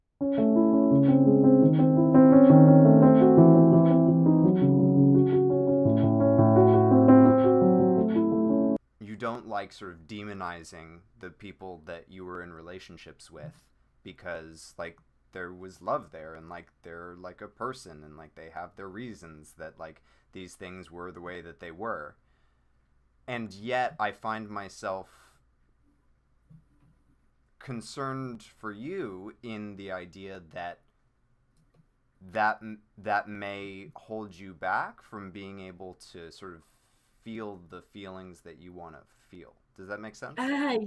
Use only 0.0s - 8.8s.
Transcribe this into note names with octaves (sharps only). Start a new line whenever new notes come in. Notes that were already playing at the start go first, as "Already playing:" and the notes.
C#4
A3
E4
C#4
C#3
C4
G#3
C4
D#3
C4
E4
C4
C#4
D#3
C#4
A3
C4
F#4
E3
C4
E3
C4
E3
D#4
F#3
C#3
F#3
C#3
F#4
F#4
C#4
C#4
A2
A2
C#4
A2
F#4
F#4
C4
C4
C4
F#4
F#3
F#3
A3
E4
A3
C#4